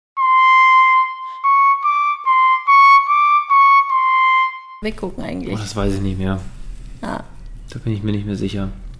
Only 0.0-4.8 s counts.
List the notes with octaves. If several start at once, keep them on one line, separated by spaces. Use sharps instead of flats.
C6
C#6
D6
C6
C#6
D6
C#6
C6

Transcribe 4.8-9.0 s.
weggucken eigentlich. Oh, das weiß ich nicht mehr. Ja. Da bin ich mir nicht mehr sicher.